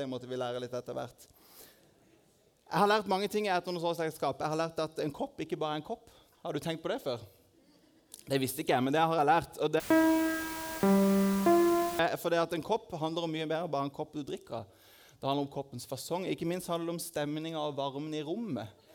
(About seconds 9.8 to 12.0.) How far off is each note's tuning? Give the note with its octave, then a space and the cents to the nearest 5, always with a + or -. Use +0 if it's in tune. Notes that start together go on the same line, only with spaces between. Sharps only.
E4 -45
G3 +0
F4 -30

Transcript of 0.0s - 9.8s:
Det måtte vi lære litt etter hvert. Jeg har lært mange ting etter noe sånt ekteskap. Jeg har lært at en kopp ikke bare er en kopp. Har du tenkt på det før? Det visste ikke jeg, men det har jeg lært.